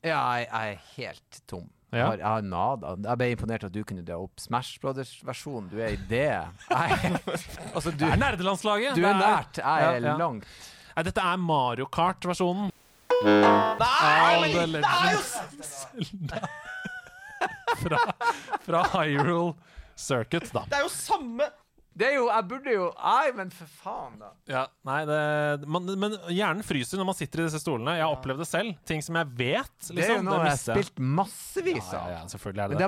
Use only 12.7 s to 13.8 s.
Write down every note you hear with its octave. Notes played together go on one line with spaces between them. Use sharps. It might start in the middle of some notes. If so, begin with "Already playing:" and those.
B4
G#2
F#3 A3 A#3